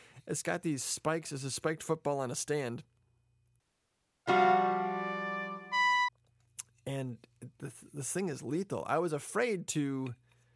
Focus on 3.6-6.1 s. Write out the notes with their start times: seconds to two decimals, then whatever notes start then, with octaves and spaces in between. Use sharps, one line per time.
4.27 F3 G3 F#4 F5
4.64 D5
5.72 B5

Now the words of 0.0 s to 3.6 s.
It's got these spikes. It's a spiked football on a stand.